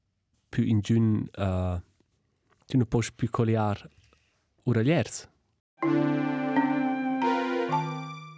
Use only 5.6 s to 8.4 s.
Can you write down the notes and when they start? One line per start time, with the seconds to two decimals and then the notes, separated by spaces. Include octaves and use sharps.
5.82 D3 C4 D4 E4 G5
6.56 C#4
7.22 F4 A#4 B4 A#5
7.69 D#3 A5 D6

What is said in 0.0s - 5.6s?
più in giun uh, tu non puoi più colliar uraliers